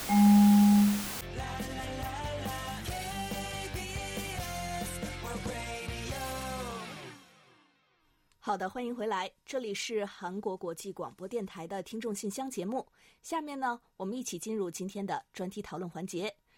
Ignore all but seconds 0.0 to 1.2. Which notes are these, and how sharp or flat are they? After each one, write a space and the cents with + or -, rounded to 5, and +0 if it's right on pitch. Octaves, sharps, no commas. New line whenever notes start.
G#3 -25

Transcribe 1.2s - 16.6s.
La la la la. KBS World Radio. 好的，欢迎回来。这里是韩国国际广播电台的听众信箱节目。下面呢，我们一起进入今天的专题讨论环节。